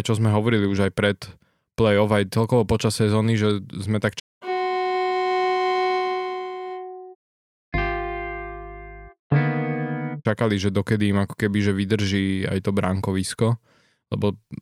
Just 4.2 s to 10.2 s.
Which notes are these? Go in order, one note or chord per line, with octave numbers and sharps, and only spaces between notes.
F#4 C6
G#1 F4 G4
D3 D#3 A#3 B3